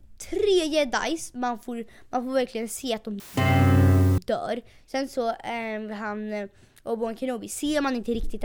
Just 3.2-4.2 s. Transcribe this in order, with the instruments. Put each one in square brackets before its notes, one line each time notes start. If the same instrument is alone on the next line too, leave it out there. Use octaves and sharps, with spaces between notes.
[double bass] F#2 [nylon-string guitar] C3 C4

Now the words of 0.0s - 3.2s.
tre jedis. Man får, man får verkligen se att de